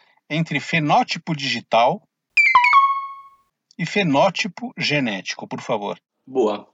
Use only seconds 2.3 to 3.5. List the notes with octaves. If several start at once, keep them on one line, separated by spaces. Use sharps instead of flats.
D7
C7
B5
C#7
C#6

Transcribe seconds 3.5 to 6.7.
e fenótipo genético, por favor. Boa.